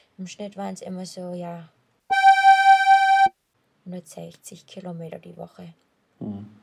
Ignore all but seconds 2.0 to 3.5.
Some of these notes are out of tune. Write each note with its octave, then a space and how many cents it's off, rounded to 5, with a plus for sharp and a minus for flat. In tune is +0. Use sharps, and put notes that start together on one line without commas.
G5 -15